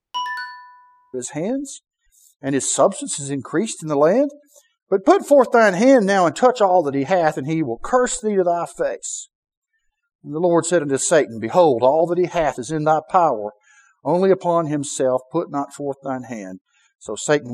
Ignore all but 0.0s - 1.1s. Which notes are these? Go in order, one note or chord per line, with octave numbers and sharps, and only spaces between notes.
B5
A6
F#6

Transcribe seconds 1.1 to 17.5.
his hands, and his substance is increased in the land? But put forth thine hand now and touch all that he hath, and he will curse thee to thy face. And the Lord said unto Satan, Behold, all that he hath is in thy power. Only upon himself put not forth thine hand. So Satan